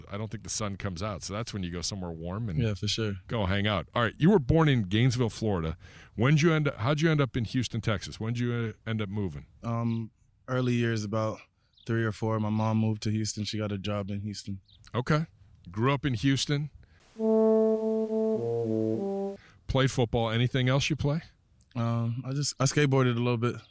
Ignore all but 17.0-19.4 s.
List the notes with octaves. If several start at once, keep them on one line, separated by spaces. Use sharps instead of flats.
A3
A3
A3
A#2
A2
G3